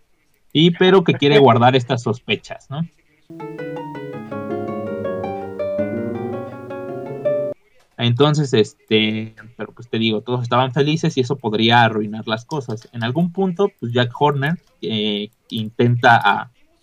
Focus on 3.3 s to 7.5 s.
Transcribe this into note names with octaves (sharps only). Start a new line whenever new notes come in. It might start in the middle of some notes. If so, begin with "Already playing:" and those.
Already playing: E3
D#3 A4
D3 B4
D3 A#5
C#3 B4
A2 G#4
G#2 C#4
G#2 F4
A2
G#2 C#5
G2 A#4
F#2 C#5
G2 G5
A#4
D5
G#2 D4
A#2
A#4
B2
G4
B2
C#4
C#4
C#4
C3 F4
C#3 A4
C#3 D5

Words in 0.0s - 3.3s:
Y pero que quiere guardar estas sospechas, ¿no?